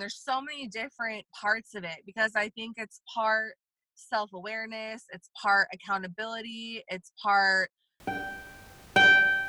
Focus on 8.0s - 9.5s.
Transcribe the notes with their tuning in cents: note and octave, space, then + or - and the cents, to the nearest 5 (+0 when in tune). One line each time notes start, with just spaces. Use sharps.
G5 -5
G5 -10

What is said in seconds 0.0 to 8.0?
There's so many different parts of it because I think it's part self-awareness, it's part accountability, it's part